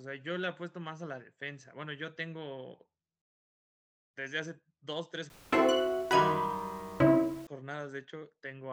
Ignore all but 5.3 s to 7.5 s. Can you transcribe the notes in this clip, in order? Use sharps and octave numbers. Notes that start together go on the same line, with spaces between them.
C4 E4 F#4 A4 C5 E5
F#6
F#2 D#3 G3 F#4 D#5 F5 B5 G#6
C#3 C4 D#4 E4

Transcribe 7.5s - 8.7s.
jornadas, de hecho, tengo